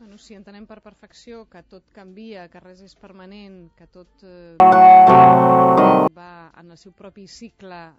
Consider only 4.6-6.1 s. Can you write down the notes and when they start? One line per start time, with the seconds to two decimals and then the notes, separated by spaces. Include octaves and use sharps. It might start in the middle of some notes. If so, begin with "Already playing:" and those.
Already playing: A2 F#3 A3
4.72 F#5
5.07 C3 F#3 A3
5.77 D#3 G3 D#5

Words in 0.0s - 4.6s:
Bueno, si entenem per perfecció que tot canvia, que res és permanent, que tot eh,